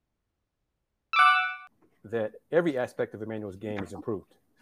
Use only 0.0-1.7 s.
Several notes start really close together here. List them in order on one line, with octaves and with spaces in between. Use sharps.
E6 D6 F#5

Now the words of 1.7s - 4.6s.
that every aspect of Emanuel's game is improved.